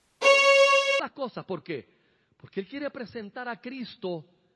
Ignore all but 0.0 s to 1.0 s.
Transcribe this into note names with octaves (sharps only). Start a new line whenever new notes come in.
C#5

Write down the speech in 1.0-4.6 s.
las cosas. ¿Por qué? Porque él quiere presentar a Cristo